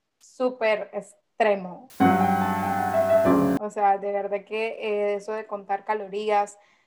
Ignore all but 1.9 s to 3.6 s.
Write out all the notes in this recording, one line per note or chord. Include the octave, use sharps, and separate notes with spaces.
G2 F#3 F#5
G5
A5
G5
F#5
E5
E5
D2 C#3 F#3 D5